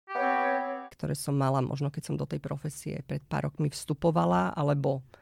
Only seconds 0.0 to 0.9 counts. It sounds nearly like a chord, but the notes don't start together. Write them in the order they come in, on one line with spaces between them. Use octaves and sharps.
G4 B3 C#5 C4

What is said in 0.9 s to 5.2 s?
ktoré som mala možno keď som do tej profesie pred pár rokmi vstupovala alebo